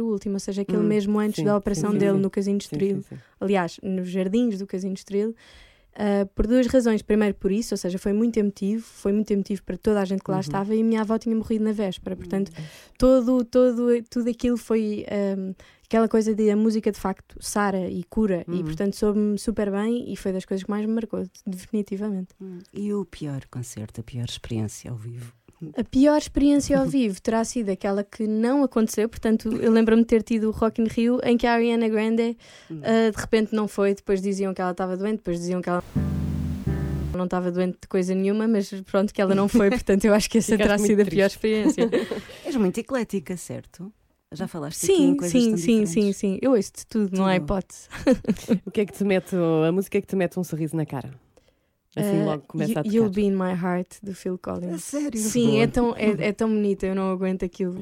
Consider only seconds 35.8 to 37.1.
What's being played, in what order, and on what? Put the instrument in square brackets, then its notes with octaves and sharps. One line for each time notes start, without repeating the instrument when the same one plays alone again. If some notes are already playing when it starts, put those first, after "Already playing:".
[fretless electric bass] E2 D3 G3 B3
D2 C#3 E3 G3